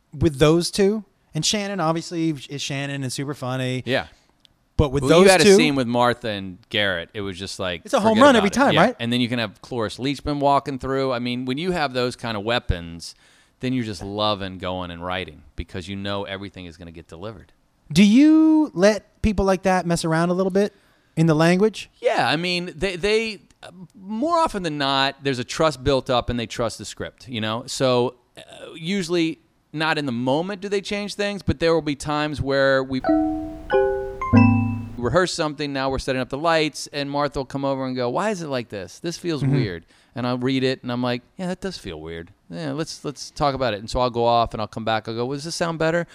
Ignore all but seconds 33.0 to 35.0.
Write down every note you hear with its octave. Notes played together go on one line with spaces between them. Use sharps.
D#4 E5 F#5
G4 C5 G#5 F#6
C6
G#2 A#3 C4 G5 B5 E7